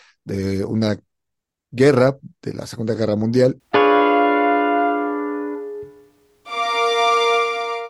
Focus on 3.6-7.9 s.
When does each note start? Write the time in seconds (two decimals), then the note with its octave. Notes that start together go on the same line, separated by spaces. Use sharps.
3.74 D4 F4 G#4 B4 C#5 F5
6.50 A#4 F5 D6